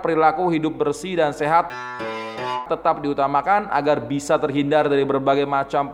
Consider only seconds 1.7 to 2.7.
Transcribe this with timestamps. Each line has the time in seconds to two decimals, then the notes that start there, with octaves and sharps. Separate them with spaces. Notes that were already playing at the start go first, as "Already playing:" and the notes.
Already playing: B2
1.99 A2
2.37 B2